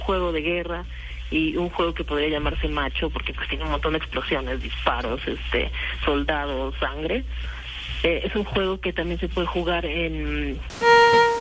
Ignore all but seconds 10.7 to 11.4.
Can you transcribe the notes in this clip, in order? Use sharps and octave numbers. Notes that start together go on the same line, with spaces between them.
A#4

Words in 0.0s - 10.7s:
juego de guerra y un juego que podría llamarse macho porque pues tiene un montón de explosiones, disparos, este, soldados, sangre. Eh, es un juego que también se puede jugar en